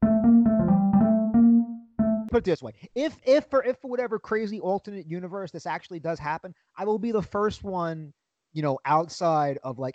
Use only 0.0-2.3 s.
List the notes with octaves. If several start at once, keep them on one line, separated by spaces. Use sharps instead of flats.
A3
A#3
A3
F3
G3
G3
A3
A#3
A3